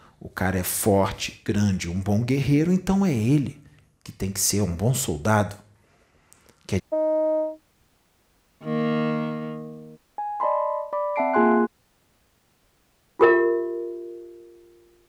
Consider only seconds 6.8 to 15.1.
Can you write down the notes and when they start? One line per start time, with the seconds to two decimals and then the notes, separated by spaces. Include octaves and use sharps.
6.92 D#4
8.63 D#3 A#3
10.18 G#5
10.40 D5 D#5 A5 B5 C6
10.93 D5 B5 D6
11.16 C4 E5 F#5 A5 C7 D7
11.34 A#3 F4 G#4 G#5 C6 F#6
13.19 F4 G4 A#4 E5